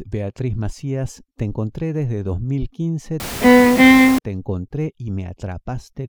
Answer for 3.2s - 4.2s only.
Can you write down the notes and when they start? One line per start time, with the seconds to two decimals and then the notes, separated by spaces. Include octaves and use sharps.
3.43 B3
3.78 C4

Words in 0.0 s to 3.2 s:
Beatriz Macías, te encontré desde 2015,